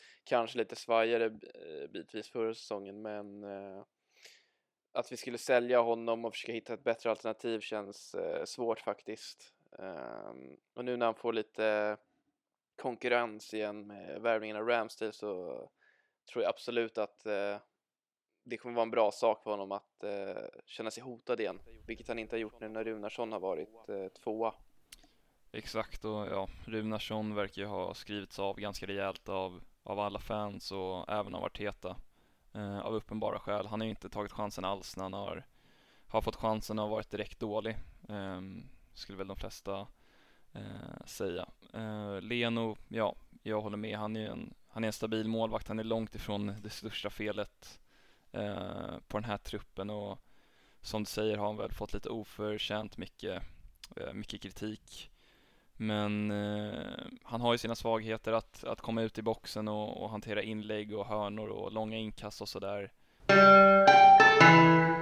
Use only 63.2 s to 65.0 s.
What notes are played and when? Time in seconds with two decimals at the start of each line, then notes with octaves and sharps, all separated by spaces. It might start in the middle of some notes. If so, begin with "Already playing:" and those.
63.29 G3
63.87 G5
64.20 A4
64.40 E3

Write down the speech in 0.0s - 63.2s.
Kanske lite svajare eh, bitvis förra säsongen men eh, att vi skulle sälja honom och försöka hitta ett bättre alternativ känns eh, svårt faktiskt. Ehm, och nu när han får lite konkurrens igen med värvningen av Ramsdale så tror jag absolut att eh, det kommer vara en bra sak för honom att eh, känna sig hotad igen, vilket han inte har gjort nu när Runarsson har varit eh, tvåa. Exakt och ja, Runarsson verkar ju ha skrivits av ganska rejält av, av alla fans och även av Arteta eh, av uppenbara skäl. Han har ju inte tagit chansen alls när han har, har fått chansen och varit direkt dålig. Eh, skulle väl de flesta eh, säga. Eh, Leno, ja, jag håller med. Han är en, han är en stabil målvakt. Han är långt ifrån det största felet eh, på den här truppen och som du säger har han väl fått lite oförtjänt mycket, eh, mycket kritik men eh, han har ju sina svagheter att, att komma ut i boxen och, och hantera inlägg och hörnor och långa inkast och sådär.